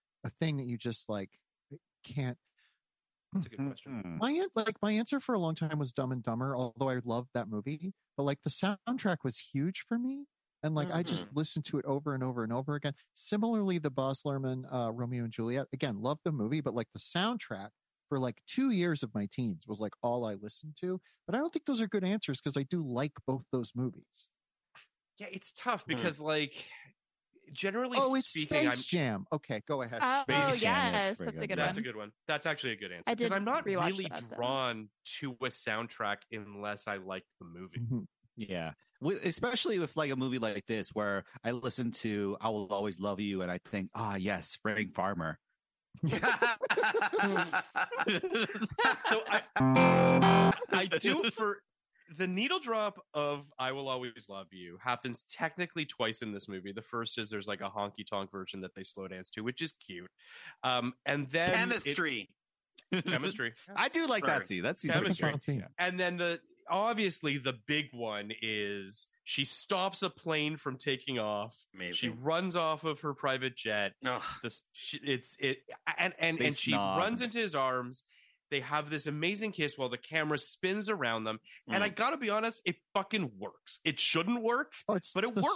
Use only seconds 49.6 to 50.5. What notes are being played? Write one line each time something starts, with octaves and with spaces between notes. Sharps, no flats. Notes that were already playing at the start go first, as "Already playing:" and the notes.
Already playing: C3
F2 C4
F2 G4